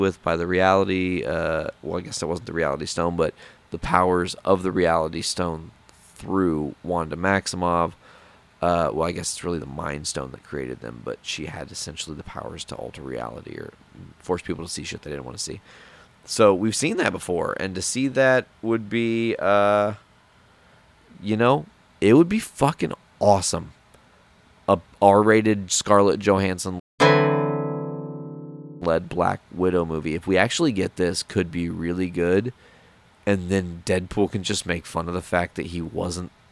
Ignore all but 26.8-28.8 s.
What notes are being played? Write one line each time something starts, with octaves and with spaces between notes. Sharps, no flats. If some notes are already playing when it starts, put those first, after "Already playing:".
D3 E3 F#3 C4 B4 G#5